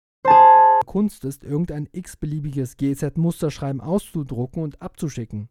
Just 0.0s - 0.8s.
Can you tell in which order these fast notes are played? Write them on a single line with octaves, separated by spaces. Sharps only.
C5 A5 G#4